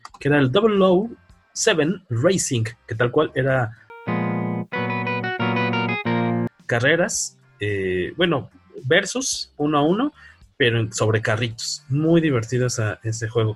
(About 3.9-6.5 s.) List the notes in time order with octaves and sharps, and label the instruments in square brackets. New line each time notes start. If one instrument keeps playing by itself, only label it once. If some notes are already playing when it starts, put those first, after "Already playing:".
Already playing: [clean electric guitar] A#4
A#2 F3 G#3 B3
A#2 F#3 B3 B4
B4
B4
F#4
A#2 F#3 B3 A#4
B4
A#4
G#4
A#2 F3 A#3 A#4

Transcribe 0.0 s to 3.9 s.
que era el 007 Racing, que tal cual era